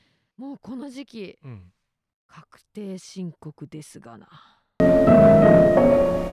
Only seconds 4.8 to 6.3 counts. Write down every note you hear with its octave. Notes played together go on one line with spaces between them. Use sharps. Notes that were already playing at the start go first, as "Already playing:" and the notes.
Already playing: C3 F3 A3 C#4 D#5
G#2 D#3 F#3 A#3 C#4 E5
C#3 F3 A3 D4 D#5
B2 C#5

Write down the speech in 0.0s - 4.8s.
もうこの時期うん。確定申告ですがな